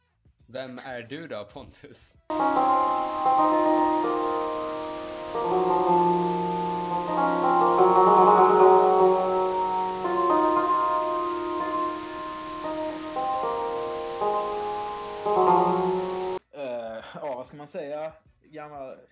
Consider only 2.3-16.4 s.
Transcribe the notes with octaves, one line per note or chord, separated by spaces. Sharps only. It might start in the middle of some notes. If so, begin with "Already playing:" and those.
Already playing: D#4 F4
C#4
C4
C4
D#4
F4
D#4
D#4
A#3
A#3
F3
F#3
F3
F3
F3
D#4
C#4
C4
A#3
F#3
F#3
G#3
F#3
G#3
F#3
G#3
F#3
F#3
F4
D#4
F4
F4
D#4
D#4
C4
A#3
G#3
G#3
F#3
F3
F#3